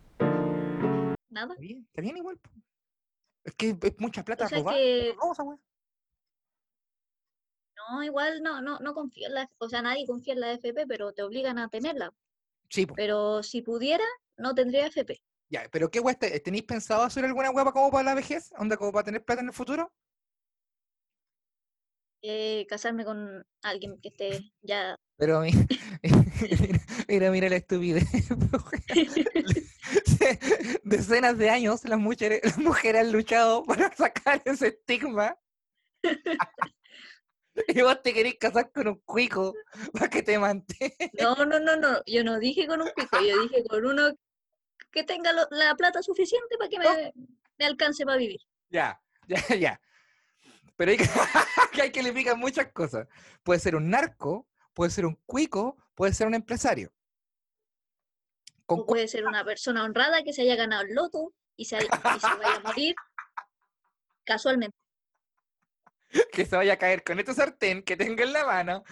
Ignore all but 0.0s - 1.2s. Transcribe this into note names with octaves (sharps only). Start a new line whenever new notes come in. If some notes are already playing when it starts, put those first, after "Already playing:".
D3 F3 A#3 D#4
C#3 F#3 A3